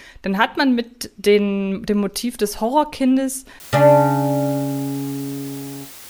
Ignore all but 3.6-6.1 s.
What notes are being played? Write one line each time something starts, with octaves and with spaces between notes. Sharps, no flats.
C#3 D4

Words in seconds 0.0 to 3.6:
Dann hat man mit den, dem Motiv des Horrorkindes